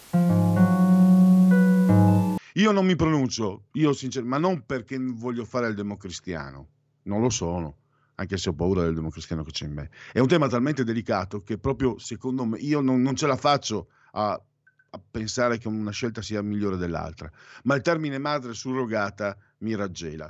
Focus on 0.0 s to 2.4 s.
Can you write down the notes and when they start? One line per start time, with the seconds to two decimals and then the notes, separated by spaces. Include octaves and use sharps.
0.13 F3
0.29 G#2
0.56 F#3
1.51 B4
1.89 G#2
2.08 A5